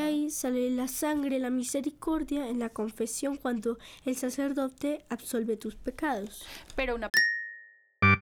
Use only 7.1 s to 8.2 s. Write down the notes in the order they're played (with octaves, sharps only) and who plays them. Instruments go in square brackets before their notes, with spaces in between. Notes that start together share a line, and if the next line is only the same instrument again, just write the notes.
[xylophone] A6 A#6
[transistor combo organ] G2 D6